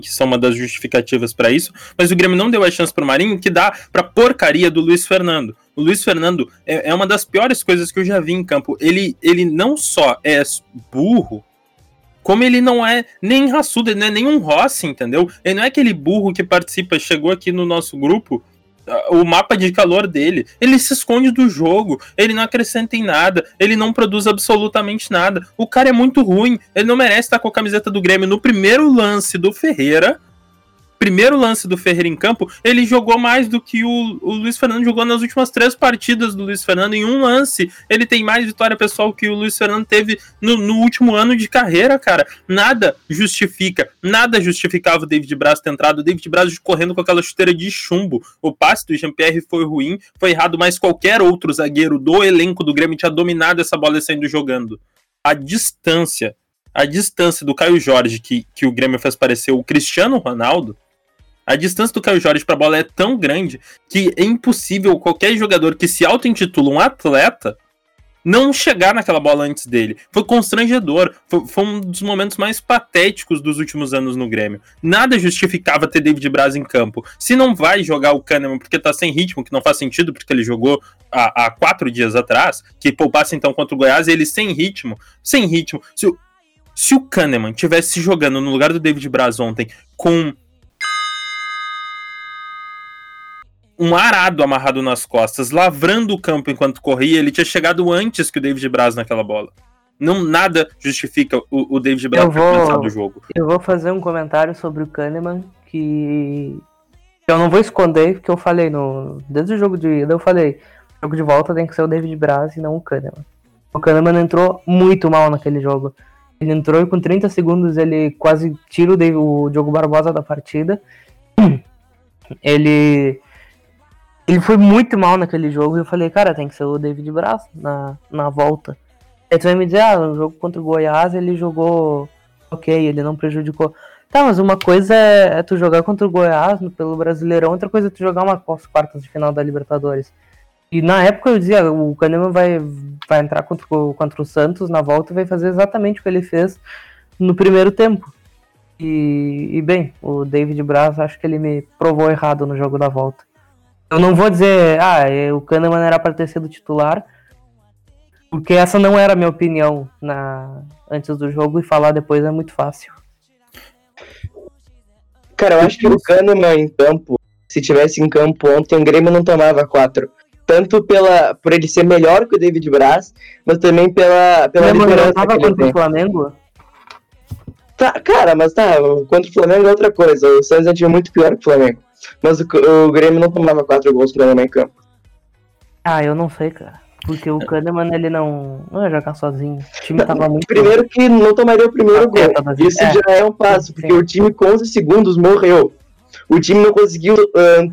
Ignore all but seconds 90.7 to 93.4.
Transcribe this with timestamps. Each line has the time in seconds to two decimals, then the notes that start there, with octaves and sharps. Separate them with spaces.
90.81 D#6 G6 G#6 C7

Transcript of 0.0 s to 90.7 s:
que são uma das justificativas para isso, mas o Grêmio não deu a chance pro Marinho, que dá pra porcaria do Luiz Fernando. O Luiz Fernando é, é uma das piores coisas que eu já vi em campo. Ele, ele não só é burro, como ele não é nem raçudo, ele não é nem um Rossi, entendeu? Ele não é aquele burro que participa, chegou aqui no nosso grupo o mapa de calor dele. Ele se esconde do jogo, ele não acrescenta em nada, ele não produz absolutamente nada. O cara é muito ruim, ele não merece estar com a camiseta do Grêmio no primeiro lance do Ferreira primeiro lance do Ferreira em campo, ele jogou mais do que o, o Luiz Fernando jogou nas últimas três partidas do Luiz Fernando. Em um lance, ele tem mais vitória pessoal que o Luiz Fernando teve no, no último ano de carreira, cara. Nada justifica, nada justificava o David Braz ter entrado. O David Braz correndo com aquela chuteira de chumbo. O passe do Jean-Pierre foi ruim, foi errado, mas qualquer outro zagueiro do elenco do Grêmio tinha dominado essa bola saindo jogando. A distância a distância do Caio Jorge, que, que o Grêmio fez parecer o Cristiano Ronaldo, a distância do Caio Jorge para a bola é tão grande que é impossível qualquer jogador que se auto-intitula um atleta não chegar naquela bola antes dele. Foi constrangedor. Foi, foi, um dos momentos mais patéticos dos últimos anos no Grêmio. Nada justificava ter David Braz em campo. Se não vai jogar o Kahneman porque tá sem ritmo, que não faz sentido porque ele jogou há, há quatro dias atrás, que poupasse então contra o Goiás, ele sem ritmo. Sem ritmo. Se, se o Kahneman tivesse jogando no lugar do David Braz ontem com